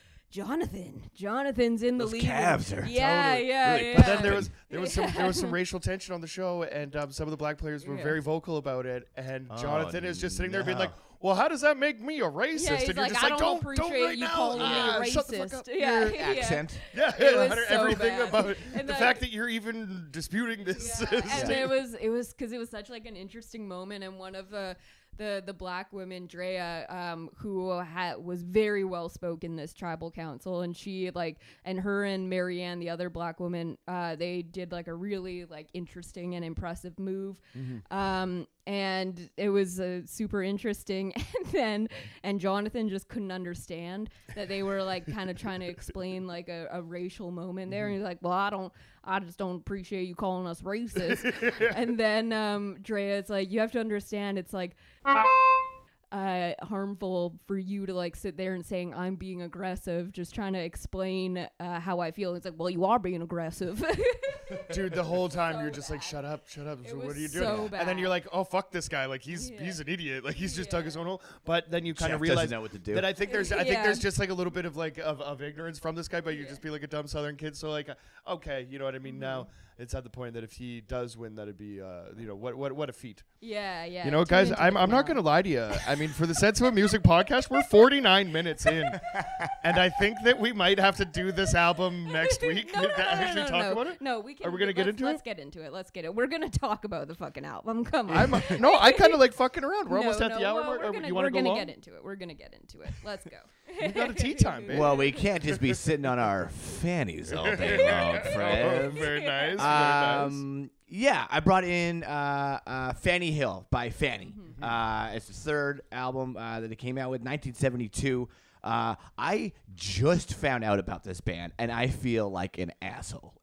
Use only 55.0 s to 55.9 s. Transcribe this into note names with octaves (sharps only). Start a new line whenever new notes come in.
C#4
A3
C5